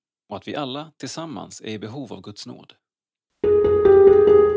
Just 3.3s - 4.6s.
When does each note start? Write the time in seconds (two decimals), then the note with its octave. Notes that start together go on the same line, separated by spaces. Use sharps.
3.44 G#4
3.64 G#4
3.85 G4
4.07 G#4
4.27 G#4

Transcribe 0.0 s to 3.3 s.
och att vi alla tillsammans är i behov av Guds nåd.